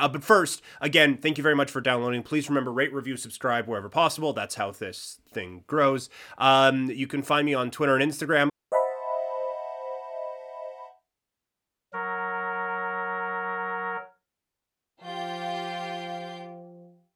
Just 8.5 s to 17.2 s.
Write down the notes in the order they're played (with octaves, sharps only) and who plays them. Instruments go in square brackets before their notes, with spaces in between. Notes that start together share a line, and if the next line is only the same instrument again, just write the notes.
[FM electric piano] C5 D#5 E5 F#5 A5 B5
[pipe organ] F#3 A#4
[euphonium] F3 [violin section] F4 G4 G6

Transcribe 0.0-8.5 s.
Uh, but first, again, thank you very much for downloading. Please remember rate, review, subscribe wherever possible. That's how this thing grows. Um, you can find me on Twitter and Instagram.